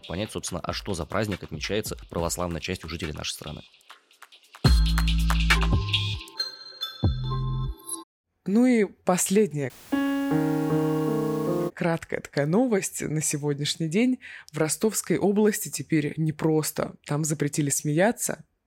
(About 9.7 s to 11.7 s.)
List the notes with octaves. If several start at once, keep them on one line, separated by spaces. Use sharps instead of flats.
C#4
D#3
D#3
A3
F3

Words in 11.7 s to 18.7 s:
краткая такая новость на сегодняшний день. В Ростовской области теперь не просто. Там запретили смеяться